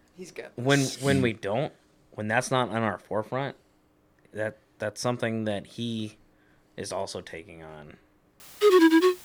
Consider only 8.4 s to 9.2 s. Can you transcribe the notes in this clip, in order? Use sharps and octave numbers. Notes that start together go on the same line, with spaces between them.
G#4
F#4
E4
E4
F#4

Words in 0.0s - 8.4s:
He's got when when we don't when that's not on our forefront that that's something that he is also taking on